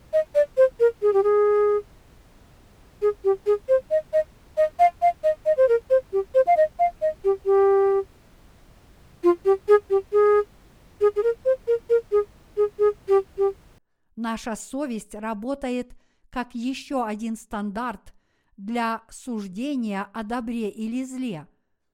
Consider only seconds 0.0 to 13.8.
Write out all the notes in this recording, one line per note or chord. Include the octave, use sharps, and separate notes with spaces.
D#5
D5
C5
A#4
G#4
G4
G#4
G#4
G4
G#4
C5
D#5
D#5
D#5
F5
F5
D#5
D#5
C5
A#4
C5
G4
C5
F5
D#5
F5
D#5
G4
G4
F4
G4
G#4
G4
G#4
G#4
G#4
A#4
C5
A#4
A#4
G#4
G#4
G#4
G4
G4